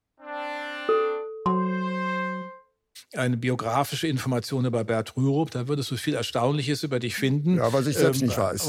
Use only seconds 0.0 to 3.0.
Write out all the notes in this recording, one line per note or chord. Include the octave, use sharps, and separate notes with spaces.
C4 D4
A4
F#3 C5 C6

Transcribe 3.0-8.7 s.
eine biografische Information über Bert Rürup, da würdest du viel Erstaunliches über dich finden. Ja, was ich selbst ähm, nicht weiß.